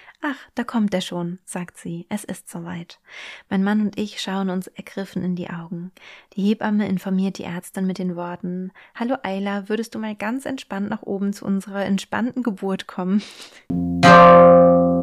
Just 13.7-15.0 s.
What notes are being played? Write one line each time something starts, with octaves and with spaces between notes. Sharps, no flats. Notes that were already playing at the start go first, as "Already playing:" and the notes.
Already playing: F2
F3 C4 G4 D5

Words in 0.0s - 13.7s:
Ach, da kommt er schon, sagt sie. Es ist soweit. Mein Mann und ich schauen uns ergriffen in die Augen. Die Hebamme informiert die Ärztin mit den Worten, Hallo Ayla, würdest du mal ganz entspannt nach oben zu unserer entspannten Geburt kommen?